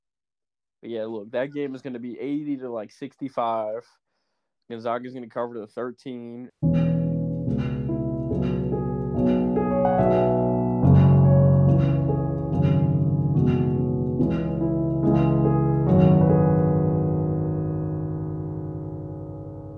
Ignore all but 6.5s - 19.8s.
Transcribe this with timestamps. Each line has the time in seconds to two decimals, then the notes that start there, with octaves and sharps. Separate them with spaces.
6.62 E1 E2 E3 G#3 C#4
7.47 C#2 B2 G#3
7.88 E4
8.30 C#2 B2 F#3 G#4
8.72 G#4
9.14 B1 B2 F#3
9.56 G#4
9.71 C#5
9.85 F#5
9.98 B1 B2 F#3 E5
10.82 F#1 F#2 C#3 G#3
11.25 C#5
11.66 C#2 C#3 E3
12.08 G#4
12.50 G#1 F#2 C#3
13.35 F#1 E2 B2 G#3 F#4
13.77 C#4
14.18 C#2 C#3 E3 G#3 C#4
14.61 E4
15.03 C#2 C#3 E3 G#3
15.45 G#4
15.86 G#1 F#2 F#3 F#4
16.21 B4
16.29 G#4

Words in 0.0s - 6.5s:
yeah, look, that game is going to be eighty to like sixty-five. Gonzaga's going to cover the thirteen.